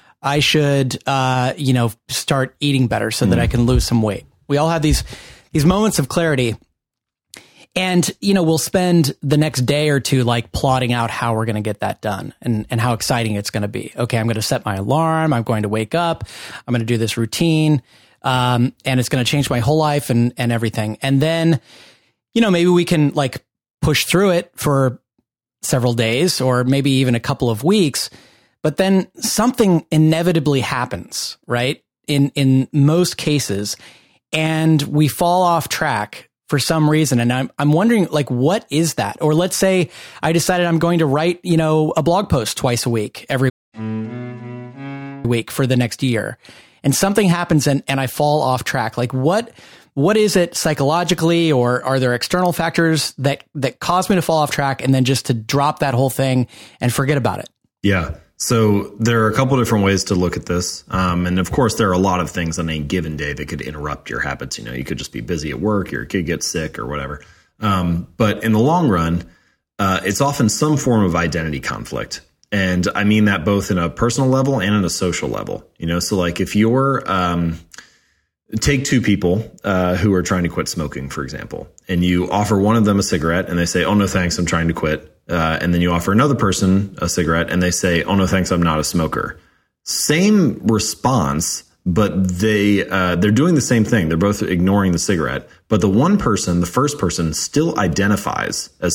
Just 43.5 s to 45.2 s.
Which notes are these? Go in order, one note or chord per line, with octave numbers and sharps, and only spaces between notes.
A2
B2
B2
C#3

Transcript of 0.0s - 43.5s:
I should, uh, you know, start eating better so mm. that I can lose some weight. We all have these, these moments of clarity. And, you know, we'll spend the next day or two like plotting out how we're going to get that done and, and how exciting it's going to be. Okay. I'm going to set my alarm. I'm going to wake up. I'm going to do this routine. Um, and it's going to change my whole life and, and everything. And then, you know, maybe we can like push through it for several days or maybe even a couple of weeks. But then something inevitably happens, right? In, in most cases, and we fall off track for some reason. And I'm, I'm wondering, like, what is that? Or let's say I decided I'm going to write, you know, a blog post twice a week, every